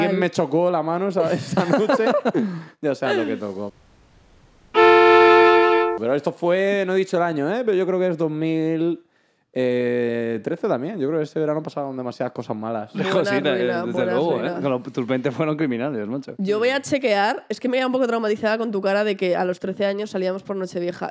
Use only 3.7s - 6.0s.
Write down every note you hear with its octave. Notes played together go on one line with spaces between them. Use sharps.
F4 A4